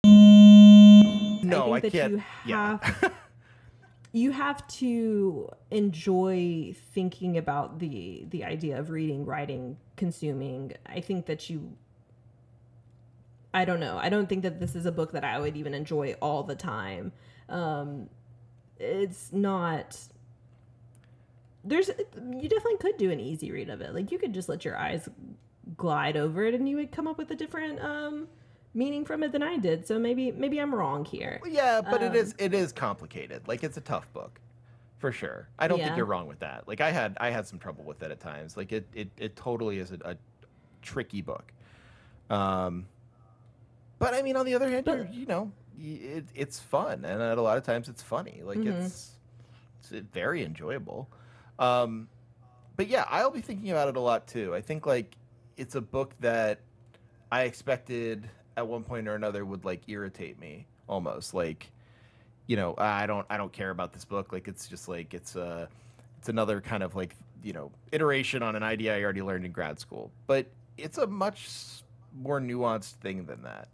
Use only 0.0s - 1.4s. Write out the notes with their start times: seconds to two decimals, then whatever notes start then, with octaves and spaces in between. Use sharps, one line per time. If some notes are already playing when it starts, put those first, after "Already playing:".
0.04 G#3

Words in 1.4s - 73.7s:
No, I I think that you can't- yeah. have you have to enjoy thinking about the the idea of reading writing consuming. I think that you i don't know. I don't think that this is a book that i would even enjoy all the time. Um it's not there's you definitely could do an easy read of it. Like you could just let your eyes glide over it and you would come up with a different um meaning from it than i did. So maybe maybe i'm wrong here. Yeah but it is it is complicated. Like it's a tough book for sure. I don't Yeah. think you're wrong with that. Like i had i had some trouble with it at times. Like it it, it totally is a, a tricky book. Um but i mean on the other hand But- you're, you know it, it's fun. And a lot of times it's funny. Like Mm-hmm. it's it's very enjoyable. Um but yeah i'll be thinking about it a lot too. I think like it's a book that i expected at one point or another would like irritate me almost like you know i don't i don't care about this book like it's just like it's a it's another kind of like you know iteration on an idea i already learned in grad school. But it's a much more nuanced thing than that.